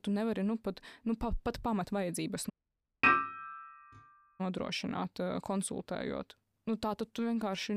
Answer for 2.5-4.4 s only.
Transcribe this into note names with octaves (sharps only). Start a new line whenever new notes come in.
D6 E6 G6 A#6 D#7 E7